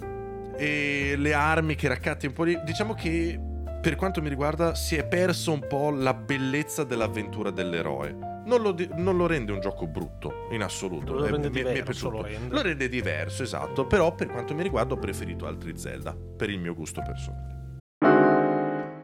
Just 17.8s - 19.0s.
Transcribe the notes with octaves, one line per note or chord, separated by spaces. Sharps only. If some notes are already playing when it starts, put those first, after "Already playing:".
D3 D#3 G#3 C4 E4 F#4